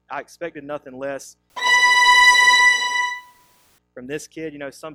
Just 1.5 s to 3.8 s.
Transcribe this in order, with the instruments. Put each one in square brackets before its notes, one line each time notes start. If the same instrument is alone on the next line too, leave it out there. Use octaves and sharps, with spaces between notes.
[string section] B5 B6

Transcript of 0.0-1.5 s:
I expected nothing less